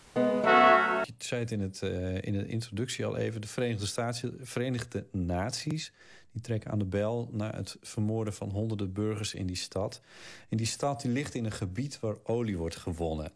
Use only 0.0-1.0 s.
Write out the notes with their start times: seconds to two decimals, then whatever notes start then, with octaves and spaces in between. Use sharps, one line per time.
0.16 G#3 B3
0.43 F#3 A3 C#4 F#4 A4 E5